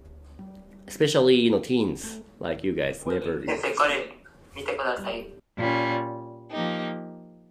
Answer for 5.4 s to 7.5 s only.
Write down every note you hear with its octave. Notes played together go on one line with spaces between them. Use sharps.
A#2 G3 C#4
F3 A#3 D#4 G4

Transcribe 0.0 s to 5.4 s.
especially, you know, teens like you guys never 先生、これ 見てください。